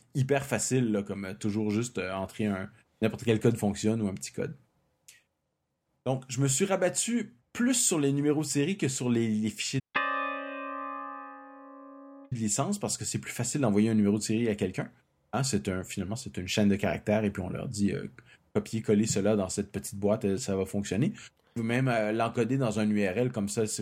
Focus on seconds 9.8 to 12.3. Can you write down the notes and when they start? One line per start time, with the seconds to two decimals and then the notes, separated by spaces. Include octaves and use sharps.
9.96 C#4 C5 D5 D#5